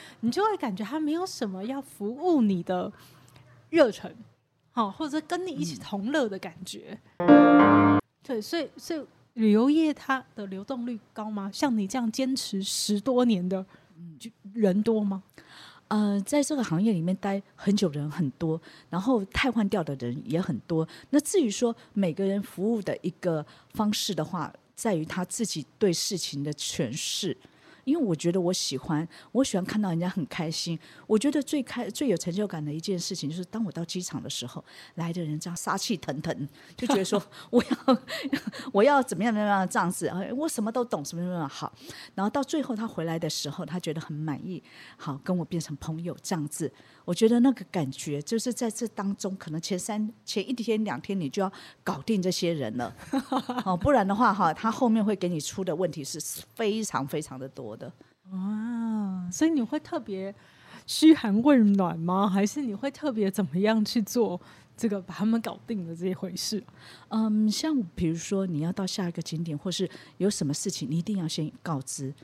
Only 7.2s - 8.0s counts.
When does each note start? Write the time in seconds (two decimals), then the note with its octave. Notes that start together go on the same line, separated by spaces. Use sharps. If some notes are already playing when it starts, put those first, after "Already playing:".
Already playing: F3
7.28 A#3 D4
7.59 G#2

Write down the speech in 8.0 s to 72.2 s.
对，所以所以旅游业它的流动率高吗？像你这样坚持十多年的，就人多吗？呃，在这个行业里面待很久的人很多，然后太换掉的人也很多。那至于说每个人服务的一个方式的话，在于他自己对事情的诠释。因为我觉得我喜欢，我喜欢看到人家很开心。我觉得最开最有成就感的一件事情，就是当我到机场的时候，来的人这样杀气腾腾，就觉得说我要我要怎么样怎么样这样子，我什么都懂，什么什么好。然后到最后他回来的时候，他觉得很满意，好跟我变成朋友这样子。我觉得那个感觉就是在这当中，可能前三前一天两天你就要搞定这些人了，哦，不然的话哈，他后面会给你出的问题是非常非常的多的啊，所以你会特别嘘寒问暖吗？还是你会特别怎么样去做？这个把他们搞定的这一回事，嗯，像比如说你要到下一个景点，或是有什么事情，你一定要先告知。